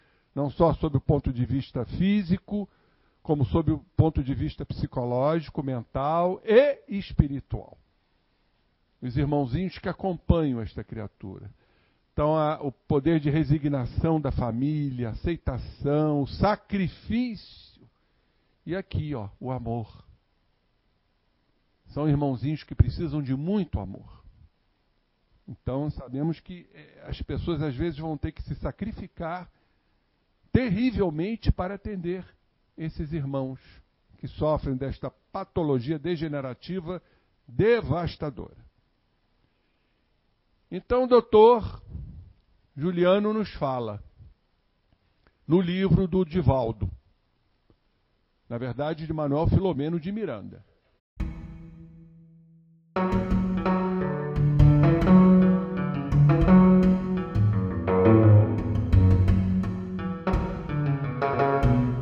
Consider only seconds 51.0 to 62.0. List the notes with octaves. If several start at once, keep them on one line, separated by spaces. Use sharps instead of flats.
E3
F#3
F#3
F#3
E3
F#3
D3
D3
D3
E3
E3
F#3
E3
D3
C#3
D3
E3
E3
F#3
F#3
E3
G#2
F#2
E2
F#2
A2
G#2
E2
E2
E2
F#2
E3
F#3
F#3
E3
F#3
E3
D3
C#3
B2
C#3
B2
C#3
B2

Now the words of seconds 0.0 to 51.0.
não só sob o ponto de vista físico, como sob o ponto de vista psicológico, mental e espiritual. Os irmãozinhos que acompanham esta criatura. Então, a, o poder de resignação da família, aceitação, sacrifício. E aqui, ó, o amor. São irmãozinhos que precisam de muito amor. Então, sabemos que eh, as pessoas às vezes vão ter que se sacrificar terrivelmente para atender esses irmãos que sofrem desta patologia degenerativa devastadora. Então, o doutor Juliano nos fala no livro do Divaldo, na verdade, de Manuel Filomeno de Miranda.